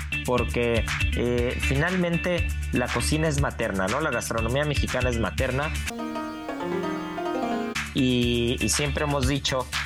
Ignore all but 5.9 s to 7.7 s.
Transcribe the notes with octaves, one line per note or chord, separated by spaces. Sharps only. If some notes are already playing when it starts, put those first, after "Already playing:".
Already playing: A#3
D#4
D#4
C#4
F3
G3
D#4
F4
D#4
C4
A#3
G#3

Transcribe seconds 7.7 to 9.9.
y, siempre hemos dicho